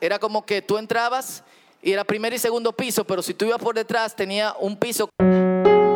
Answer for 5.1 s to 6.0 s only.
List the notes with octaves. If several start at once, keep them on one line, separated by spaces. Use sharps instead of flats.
F#3
G#4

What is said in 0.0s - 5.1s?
Era como que tú entrabas y era primer y segundo piso, pero si tú ibas por detrás tenía un piso